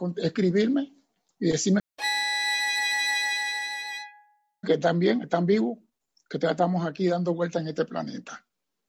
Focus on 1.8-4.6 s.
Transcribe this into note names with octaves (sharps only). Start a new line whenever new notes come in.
G#5 B6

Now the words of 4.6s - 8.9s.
que están bien, están vivos, que estamos aquí dando vuelta en este planeta.